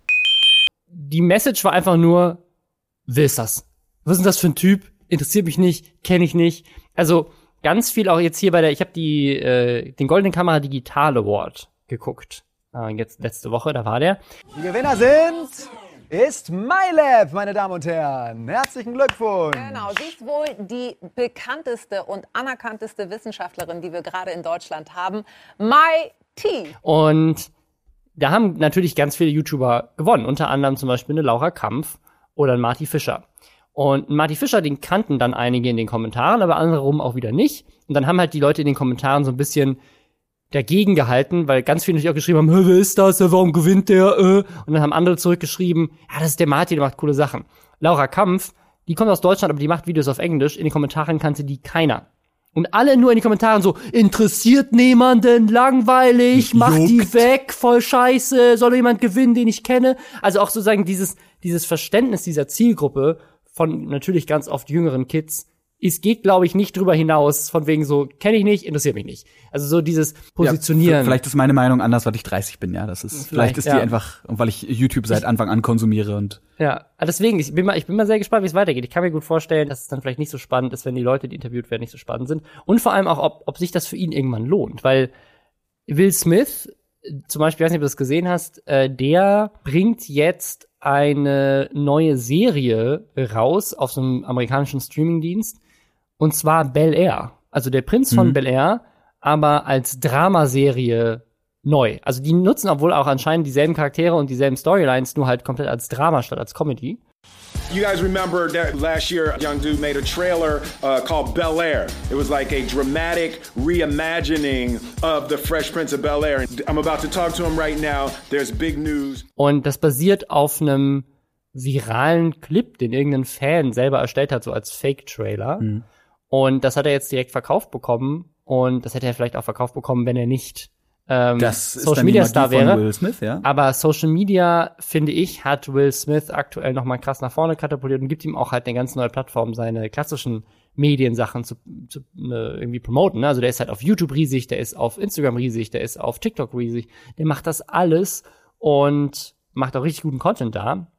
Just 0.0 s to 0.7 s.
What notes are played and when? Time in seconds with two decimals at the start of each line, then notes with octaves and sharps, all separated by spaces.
0.09 D#7
0.25 G7
0.43 G7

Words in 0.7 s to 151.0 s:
die Message war einfach nur, wer ist das? Was ist denn das für ein Typ? Interessiert mich nicht, kenne ich nicht. Also ganz viel auch jetzt hier bei der, ich habe die äh, den Goldenen Kamera Digital Award geguckt. Äh, jetzt letzte Woche, da war der. Die Gewinner sind ist MyLab, meine Damen und Herren. Herzlichen Glückwunsch. Genau, sie ist wohl die bekannteste und anerkannteste Wissenschaftlerin, die wir gerade in Deutschland haben. MyT. Und da haben natürlich ganz viele YouTuber gewonnen, unter anderem zum Beispiel eine Laura Kampf oder ein Marty Fischer. Und Marty Fischer, den kannten dann einige in den Kommentaren, aber andere rum auch wieder nicht. Und dann haben halt die Leute in den Kommentaren so ein bisschen dagegen gehalten, weil ganz viele natürlich auch geschrieben haben, "Hä, wer ist das, warum gewinnt der? Äh? Und dann haben andere zurückgeschrieben, ja, das ist der Martin, der macht coole Sachen. Laura Kampf, die kommt aus Deutschland, aber die macht Videos auf Englisch. In den Kommentaren kannte die keiner. Und alle nur in den Kommentaren so, interessiert niemanden, langweilig, mach die weg, voll scheiße, soll jemand gewinnen, den ich kenne. Also auch sozusagen dieses, dieses Verständnis dieser Zielgruppe von natürlich ganz oft jüngeren Kids, es geht, glaube ich, nicht drüber hinaus, von wegen so, kenne ich nicht, interessiert mich nicht. Also so dieses Positionieren. Ja, vielleicht ist meine Meinung anders, weil ich 30 bin, ja. Das ist, vielleicht, Vielleicht, ist die ja. einfach, und weil ich YouTube seit Anfang an konsumiere und Ja, ah, deswegen, ich bin mal, ich bin mal sehr gespannt, wie es weitergeht. Ich kann mir gut vorstellen, dass es dann vielleicht nicht so spannend ist, wenn die Leute, die interviewt werden, nicht so spannend sind. Und vor allem auch, ob, ob sich das für ihn irgendwann lohnt. Weil Will Smith, zum Beispiel, ich weiß nicht, ob du das gesehen hast, äh, der bringt jetzt eine neue Serie raus auf so einem amerikanischen Streamingdienst. Und zwar Bel Air. Also der Prinz von Bel Air, aber als Dramaserie neu. Also die nutzen obwohl auch anscheinend dieselben Charaktere und dieselben Storylines, nur halt komplett als Drama statt als Comedy. You guys remember that last year, a young dude made a trailer uh, called Bel Air. It was like a dramatic reimagining of the Fresh Prince of Bel Air. I'm about to talk to him right now. There's big news. Und das basiert auf einem viralen Clip, den irgendein Fan selber erstellt hat, so als Fake-Trailer. Und das hat er jetzt direkt verkauft bekommen. Und das hätte er vielleicht auch verkauft bekommen, wenn er nicht ähm, das Social Media Star wäre. Will Smith, ja. Aber Social Media, finde ich, hat Will Smith aktuell noch mal krass nach vorne katapultiert und gibt ihm auch halt eine ganz neue Plattform, seine klassischen Mediensachen zu, zu ne, irgendwie promoten. ne? Also der ist halt auf YouTube riesig, der ist auf Instagram riesig, der ist auf TikTok riesig. Der macht das alles und macht auch richtig guten Content da.